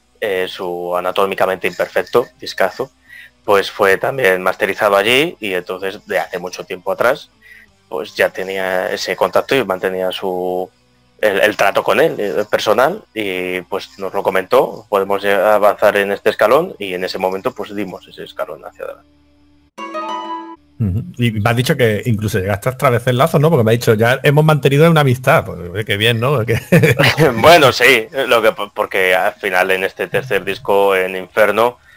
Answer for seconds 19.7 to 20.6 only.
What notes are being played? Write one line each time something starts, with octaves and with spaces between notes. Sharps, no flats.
E4 C#5
D#5
A4
B5
E4